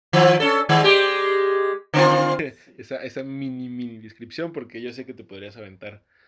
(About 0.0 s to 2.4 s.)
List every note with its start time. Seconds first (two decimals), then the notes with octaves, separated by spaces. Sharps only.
0.13 D#3 F3
0.40 C#4 A4
0.69 D#3 G#3
0.83 G#3 G4
1.94 D3 C4 F4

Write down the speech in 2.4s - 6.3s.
esa, esa mini, mini descripción, porque yo sé que te podrías aventar